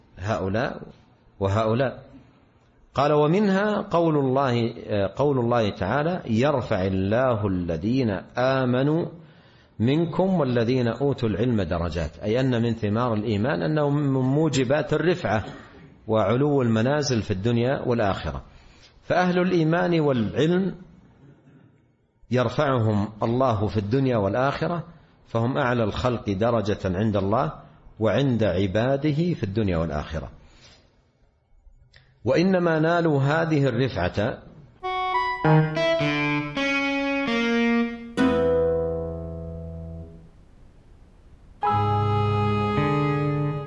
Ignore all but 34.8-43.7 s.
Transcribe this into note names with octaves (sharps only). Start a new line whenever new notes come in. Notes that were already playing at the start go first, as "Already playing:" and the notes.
F#4
B5
D#3 G#5
E4
D3
C#4
A#3
E2 B3 C4 B4
C#2 G#2 C3 G#4 G#5 B5 E6
D3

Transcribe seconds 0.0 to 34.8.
هؤلاء وهؤلاء. قال ومنها قول الله قول الله تعالى يرفع الله الذين آمنوا منكم والذين أوتوا العلم درجات أي أن من ثمار الإيمان أنه من موجبات الرفعة وعلو المنازل في الدنيا والآخرة. فأهل الإيمان والعلم يرفعهم الله في الدنيا والآخرة فهم أعلى الخلق درجة عند الله وعند عباده في الدنيا والآخرة. وإنما نالوا هذه الرفعة